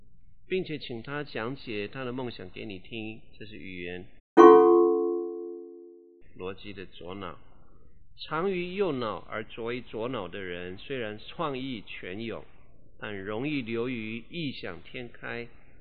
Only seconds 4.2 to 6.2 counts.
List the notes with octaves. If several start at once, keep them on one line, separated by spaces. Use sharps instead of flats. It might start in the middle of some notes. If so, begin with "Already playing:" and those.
C#4 F4 A4 F#5 C6 C#6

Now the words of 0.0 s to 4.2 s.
并且请他讲解他的梦想给你听，这是语言